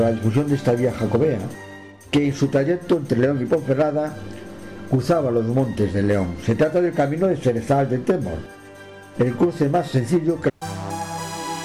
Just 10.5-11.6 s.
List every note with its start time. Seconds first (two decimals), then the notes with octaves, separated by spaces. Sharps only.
10.61 G2 E3 G5
10.90 G#5
11.18 B5